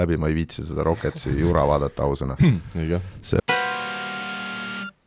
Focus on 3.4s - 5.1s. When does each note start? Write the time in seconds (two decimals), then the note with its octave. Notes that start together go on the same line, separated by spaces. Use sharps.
3.49 G3 A#3 F#4 B4 C5 F6